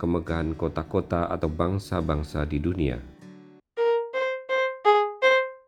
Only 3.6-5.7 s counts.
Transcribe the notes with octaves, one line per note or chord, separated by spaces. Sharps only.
A#4
C5
C5
G#4
C5